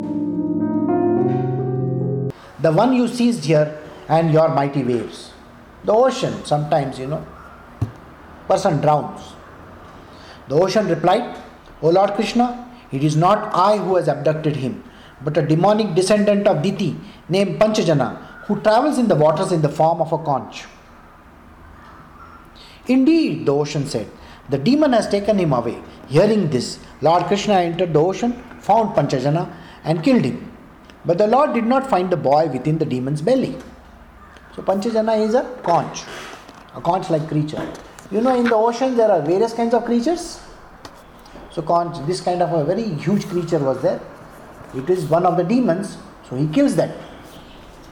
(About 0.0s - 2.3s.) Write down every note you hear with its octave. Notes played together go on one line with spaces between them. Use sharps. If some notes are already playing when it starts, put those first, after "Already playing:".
Already playing: A2 F3 G#3 D4 D#4
F3
F3 D#4
A2
D#4
C4
F4
A2
C3 F#4
C3
C3 G4
F3
F3 G#4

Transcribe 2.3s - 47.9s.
the one you seized here, and your mighty waves. The ocean, sometimes, you know, person drowns. The ocean replied, O Lord Krishna, it is not I who has abducted him, but a demonic descendant of Diti named Panchajana who travels in the waters in the form of a conch. Indeed, the ocean said, the demon has taken him away. Hearing this, Lord Krishna entered the ocean, found Panchajana, and killed him. But the Lord did not find the boy within the demon's belly. So, Panchajana is a conch, a conch like creature. You know, in the ocean there are various kinds of creatures. So, conch, this kind of a very huge creature was there. It is one of the demons, so he kills that.